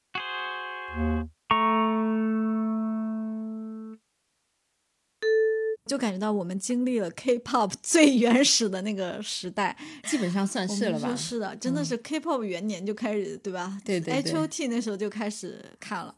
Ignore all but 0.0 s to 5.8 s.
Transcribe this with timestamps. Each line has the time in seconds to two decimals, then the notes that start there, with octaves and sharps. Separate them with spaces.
0.15 F#4 G#4 C5
0.91 D#2
1.51 A3 A#5 C#6
5.22 A4